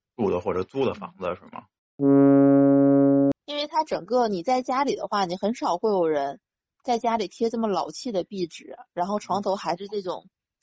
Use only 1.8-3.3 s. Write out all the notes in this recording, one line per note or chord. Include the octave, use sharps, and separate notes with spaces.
C#3